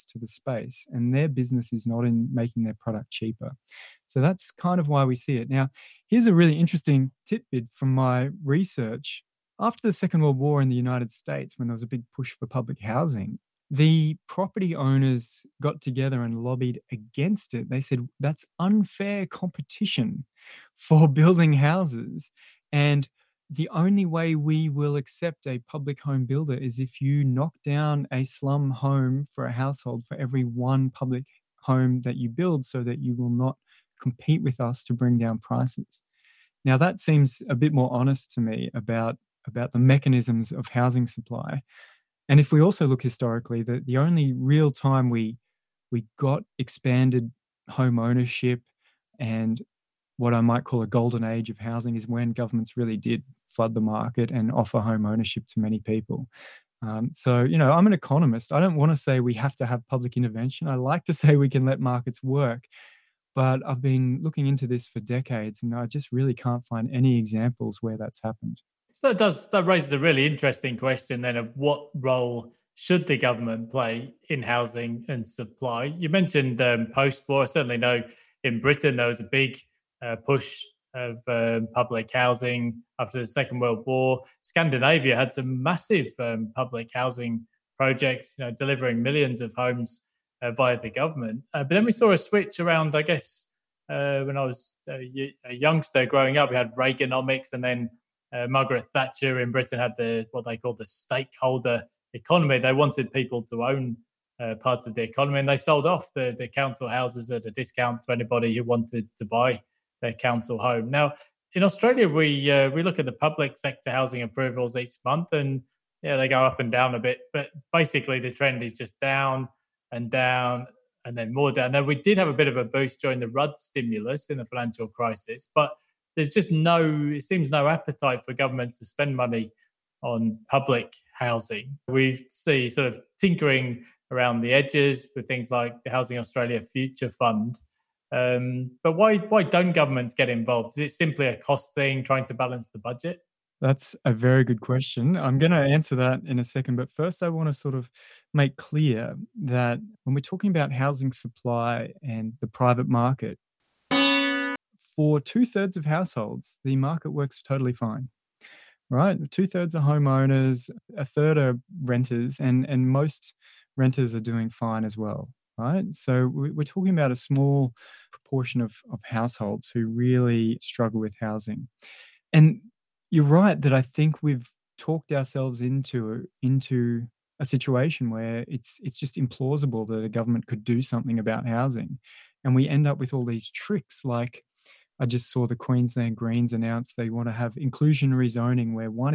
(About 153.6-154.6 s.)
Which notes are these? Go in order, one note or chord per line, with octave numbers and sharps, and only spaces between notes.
B3 C#4